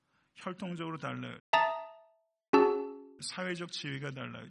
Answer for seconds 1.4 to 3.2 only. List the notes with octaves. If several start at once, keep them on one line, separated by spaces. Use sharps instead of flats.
E5 A5 A#5 D#6 A6
C#4 F#4 G#4 A5 E6